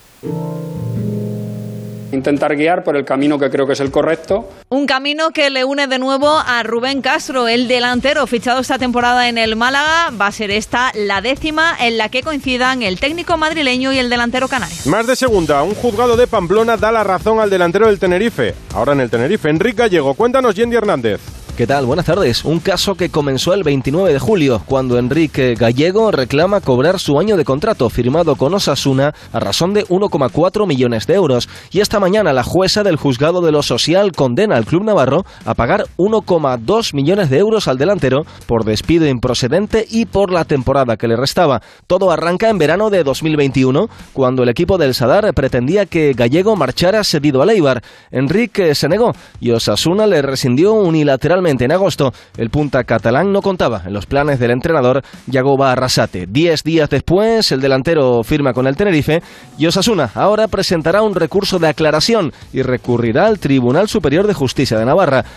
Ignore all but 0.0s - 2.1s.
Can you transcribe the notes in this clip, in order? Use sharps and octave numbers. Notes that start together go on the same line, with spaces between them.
C#3 E3 D4 E4 A4 A#4
C5
A#2 G3
F3 G#3 B3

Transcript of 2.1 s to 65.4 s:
intentar guiar por el camino que creo que es el correcto. Un camino que le une de nuevo a Rubén Castro, el delantero fichado esta temporada en el Málaga. Va a ser esta la décima en la que coincidan el técnico madrileño y el delantero canario. Más de segunda, un juzgado de Pamplona da la razón al delantero del Tenerife. Ahora en el Tenerife, Enrique Gallego. Cuéntanos, Yendi Hernández. ¿Qué tal? Buenas tardes. Un caso que comenzó el 29 de julio, cuando Enrique Gallego reclama cobrar su año de contrato firmado con Osasuna a razón de 1,4 millones de euros. Y esta mañana la jueza del juzgado de lo social condena al club navarro a pagar 1,2 millones de euros al delantero por despido improcedente y por la temporada que le restaba. Todo arranca en verano de 2021, cuando el equipo del Sadar pretendía que Gallego marchara cedido a Leibar. Enrique se negó y Osasuna le rescindió unilateralmente en agosto, el punta catalán no contaba en los planes del entrenador Yagoba Arrasate. Diez días después, el delantero firma con el Tenerife y Osasuna ahora presentará un recurso de aclaración y recurrirá al Tribunal Superior de Justicia de Navarra.